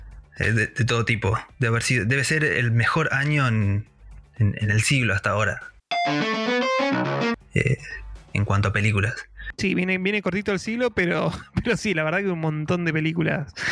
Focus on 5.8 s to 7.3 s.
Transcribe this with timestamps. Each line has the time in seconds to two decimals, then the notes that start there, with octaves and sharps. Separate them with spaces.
5.92 F5
6.06 D3
6.21 A3
6.34 A3
6.46 B3
6.62 C5
6.79 C#4
6.92 B1
7.05 C#2
7.21 A#3